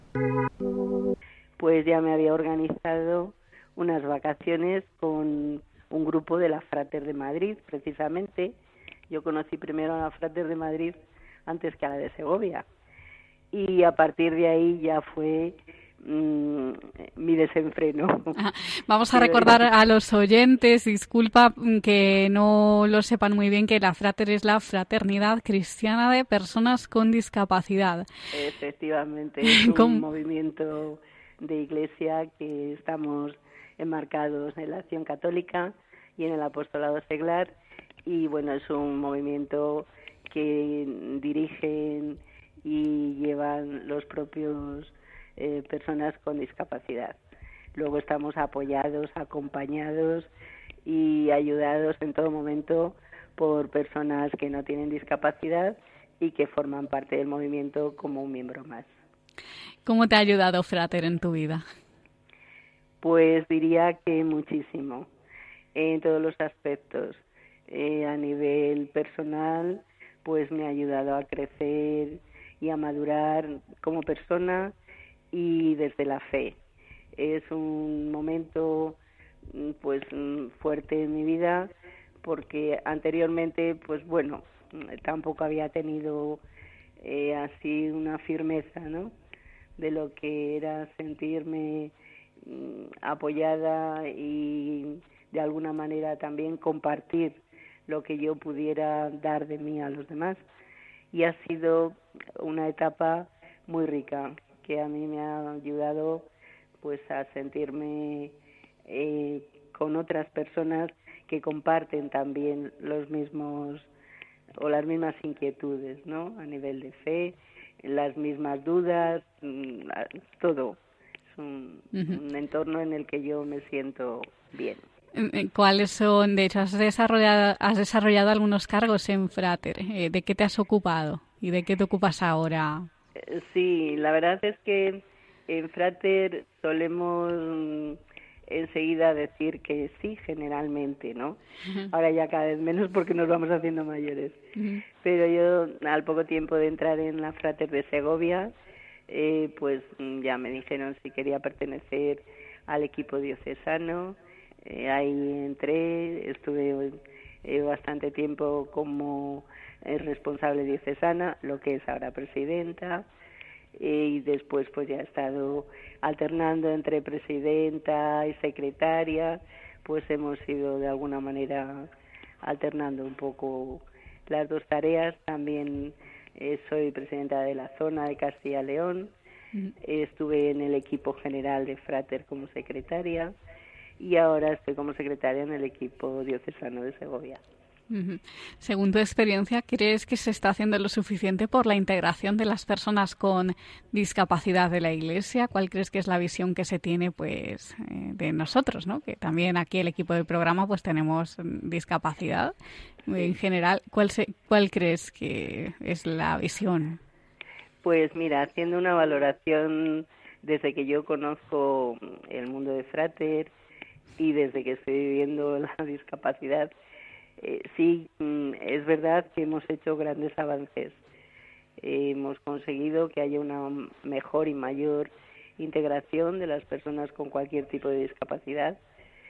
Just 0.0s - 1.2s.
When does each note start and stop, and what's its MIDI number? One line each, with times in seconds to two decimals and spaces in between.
0.15 0.47 48
0.15 0.47 68
0.15 0.47 71
0.60 1.13 55
0.60 1.13 59